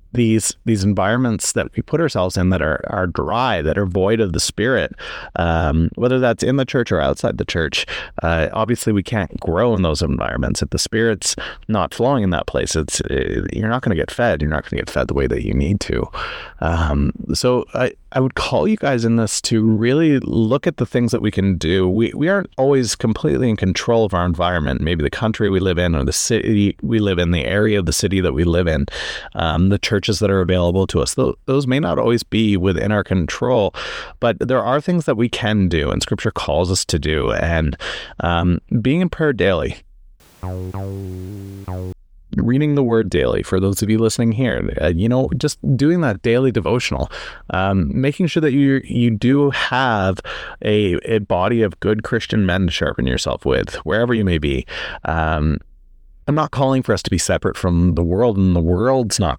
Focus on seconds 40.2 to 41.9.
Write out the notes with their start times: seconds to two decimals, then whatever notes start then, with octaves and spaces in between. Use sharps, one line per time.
40.43 F#2
40.74 G2
41.05 F#2
41.29 G#2
41.36 G2
41.68 F#2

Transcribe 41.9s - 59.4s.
reading the word daily for those of you listening here uh, you know just doing that daily devotional um, making sure that you you do have a, a body of good christian men to sharpen yourself with wherever you may be um, i'm not calling for us to be separate from the world and the world's not